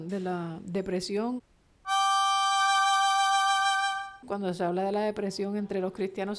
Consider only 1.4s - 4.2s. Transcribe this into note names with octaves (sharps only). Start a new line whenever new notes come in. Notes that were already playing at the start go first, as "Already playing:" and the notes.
G5 D6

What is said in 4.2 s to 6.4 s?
cuando se habla de la depresión entre los cristianos